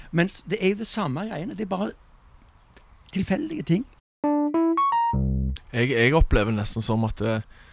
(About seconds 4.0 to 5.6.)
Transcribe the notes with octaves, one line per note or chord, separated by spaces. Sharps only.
D4
E4
C#6
A#5
C2